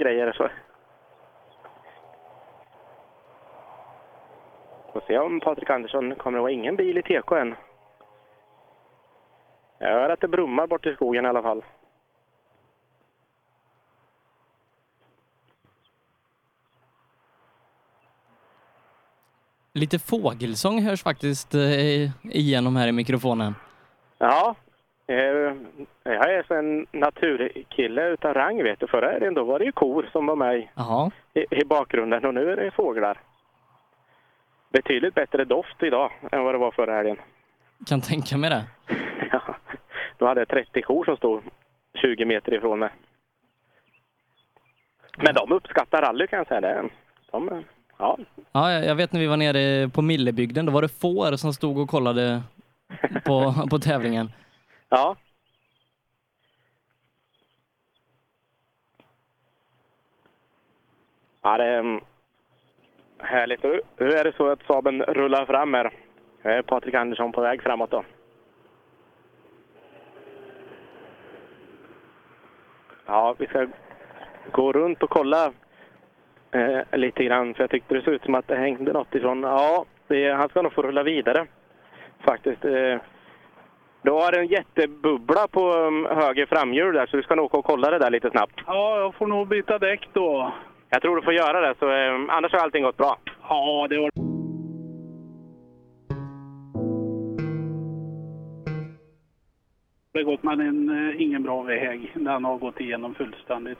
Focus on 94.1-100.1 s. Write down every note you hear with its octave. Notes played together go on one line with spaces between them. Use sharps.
B2 E3 G#3 D#4
C#3
A2 E3 B3
D#3
D#3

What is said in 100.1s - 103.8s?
det gått, men en, eh, ingen bra väg. Den har gått igenom fullständigt.